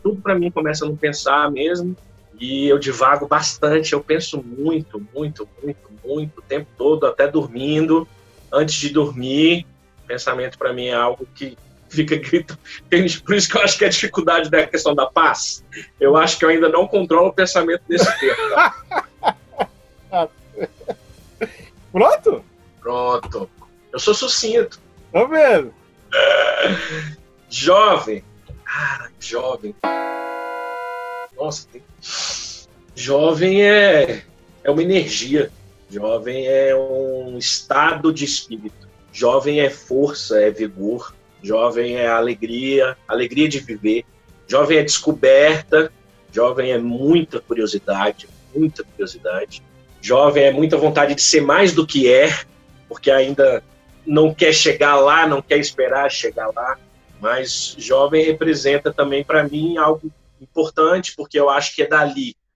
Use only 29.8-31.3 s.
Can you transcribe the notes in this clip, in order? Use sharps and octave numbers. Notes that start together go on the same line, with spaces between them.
C#4 E4 B4 F5